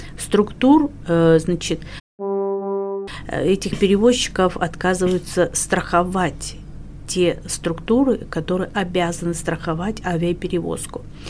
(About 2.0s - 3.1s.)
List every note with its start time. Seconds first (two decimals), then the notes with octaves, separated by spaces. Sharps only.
2.20 G3
2.60 G3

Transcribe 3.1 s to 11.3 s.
э, этих перевозчиков отказываются страховать те структуры, которые обязаны страховать авиаперевозку.